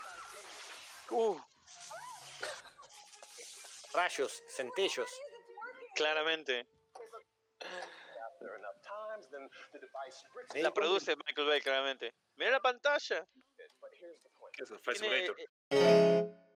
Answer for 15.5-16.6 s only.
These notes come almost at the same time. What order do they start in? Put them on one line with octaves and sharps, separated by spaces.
C#3 D#4 F3 E3 G#3